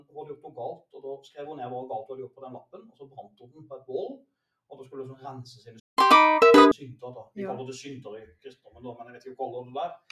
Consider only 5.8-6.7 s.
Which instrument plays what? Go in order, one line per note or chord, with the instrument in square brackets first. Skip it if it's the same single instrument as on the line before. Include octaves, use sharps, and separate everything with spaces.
[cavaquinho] G4 C6
D#4 B5 D6
[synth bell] A#4 [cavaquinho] E5
[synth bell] D4 G4 [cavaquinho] B4 A#5 D#6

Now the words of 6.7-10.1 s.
synder. da. Vi Ja. kaller det synder i kristendommen, da, men jeg vet ikke hva det der.